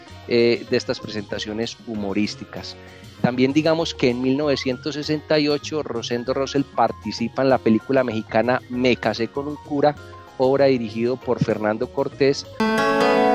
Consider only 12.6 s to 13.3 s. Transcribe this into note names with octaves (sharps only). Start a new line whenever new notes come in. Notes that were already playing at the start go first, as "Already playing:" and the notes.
Already playing: A3
C#4
B3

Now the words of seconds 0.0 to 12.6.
eh, de estas presentaciones humorísticas. También digamos que en 1968 Rosendo Rosell participa en la película mexicana Me casé con un cura, obra dirigido por Fernando Cortés,